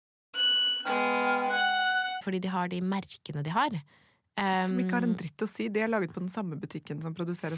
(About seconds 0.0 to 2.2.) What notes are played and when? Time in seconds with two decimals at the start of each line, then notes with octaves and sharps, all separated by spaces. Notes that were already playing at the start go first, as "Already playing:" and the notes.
0.34 F#6
0.85 G#3 B3 G5 F6
1.50 F#5 F#6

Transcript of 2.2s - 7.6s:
fordi de har de merkene de har. Som ikke har Um, en dritt å si. De er laget på den samme butikken som produserer